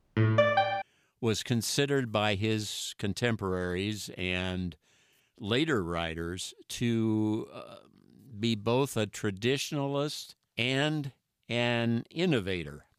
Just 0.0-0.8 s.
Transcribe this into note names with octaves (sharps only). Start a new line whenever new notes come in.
A2
D5
G5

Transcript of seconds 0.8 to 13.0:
was considered by his contemporaries and later writers to uh, be both a traditionalist and an innovator.